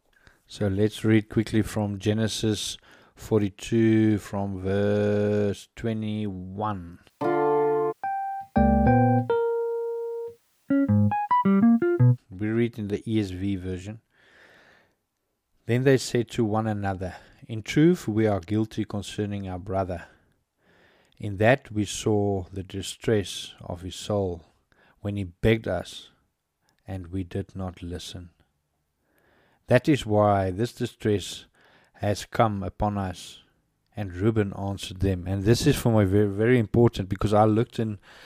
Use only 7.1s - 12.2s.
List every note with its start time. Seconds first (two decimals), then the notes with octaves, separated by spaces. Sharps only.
7.21 D3 F4
8.04 G5
8.56 C#2 G#3 A#3 D5 G5
8.86 A#2 B3 C5 G5
9.30 A#4
10.70 C#4
10.89 G#2
11.11 G#5
11.31 B5
11.45 G3
11.62 A#3
11.82 F4
12.00 B2